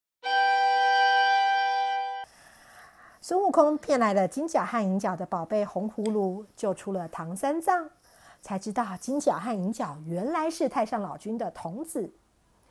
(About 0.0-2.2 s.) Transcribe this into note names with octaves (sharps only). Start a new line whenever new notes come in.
B4 G5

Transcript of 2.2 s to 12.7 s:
孙悟空骗来了金角和银角的宝贝红葫芦，救出了唐三藏，才知道金角和银角原来是太上老君的童子。